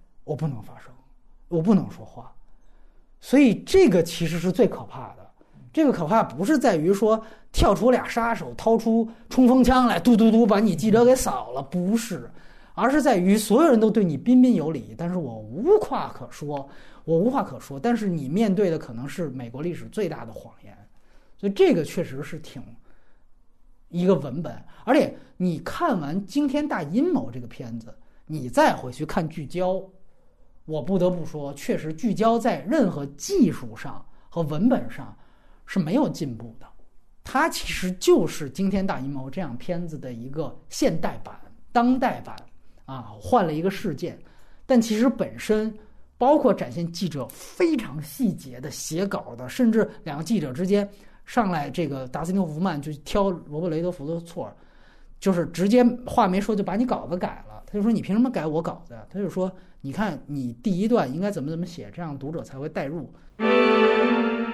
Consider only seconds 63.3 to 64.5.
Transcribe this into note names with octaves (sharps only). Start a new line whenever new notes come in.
A3 B3 G4 A4 D5 A5
A#3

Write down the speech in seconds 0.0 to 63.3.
我不能发声，我不能说话，所以这个其实是最可怕的。这个可怕不是在于说跳出俩杀手，掏出冲锋枪来，嘟嘟嘟把你记者给扫了，不是，而是在于所有人都对你彬彬有礼，但是我无话可说，我无话可说。但是你面对的可能是美国历史最大的谎言。所以这个确实是挺一个文本，而且你看完《惊天大阴谋》这个片子，你再回去看《聚焦》，我不得不说，确实《聚焦》在任何技术上和文本上是没有进步的。它其实就是《惊天大阴谋》这样片子的一个现代版、当代版啊，换了一个事件，但其实本身包括展现记者非常细节的写稿的，甚至两个记者之间。上来，这个达斯汀·福曼就挑罗伯·雷德福的错，就是直接话没说就把你稿子改了。他就说：“你凭什么改我稿子？”他就说：“你看，你第一段应该怎么怎么写，这样读者才会代入。”